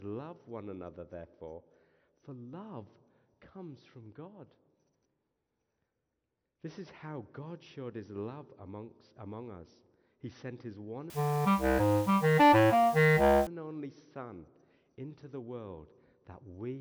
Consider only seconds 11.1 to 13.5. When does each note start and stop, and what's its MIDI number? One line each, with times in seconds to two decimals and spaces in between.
11.16 11.43 50
11.46 11.54 55
11.59 11.79 36
11.79 12.01 44
12.07 12.17 55
12.22 12.37 51
12.39 12.53 62
12.53 12.72 45
12.72 12.89 58
12.95 13.16 51
13.18 13.40 37